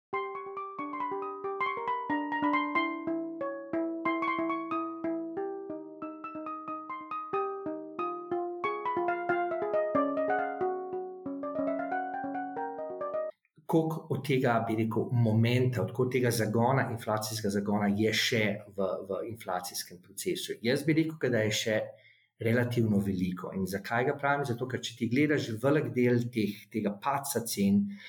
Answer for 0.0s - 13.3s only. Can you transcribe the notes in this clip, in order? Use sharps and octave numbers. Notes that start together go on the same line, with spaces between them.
G4 C6
C#6
G4
D6
D4 C#6
C6
B5
G4
D#6
G4 D6
C6
C#6
A#4
B5
D4 A#5
A#5
D4 B5
C6
E4 C6
E4
C#5
E4
E4 C6
C#6
C6
E4
C#6
E4 D#6
E4
G4
D#4
D#4 E6
E6
D#4
D#6
D#4 D#6
C6
D#4
D#6
G4 D#6
D#4
F4 D#6
F4
G#4 C#6
B5
F4
F5
F4 F5
E5
G#4
D#5
C#4 D5
D#5
G#4 F#5
F5
F#4
F#4
C#4
D5
C#4 D#5
E5
F5
F#4 F#5
G5
C#4
F#5
A#4 G5
D#5
F#4
D5
D#5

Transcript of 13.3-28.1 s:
koliko od tega, bi rekel, momenta, od tega zagona, inflacijskega zagona, je še v, v inflacijskem procesu. Jaz bi rekel, da je še relativno veliko. In zakaj ga pravim? Zato, ker če ti gledaš velik del teh, tega paca cen,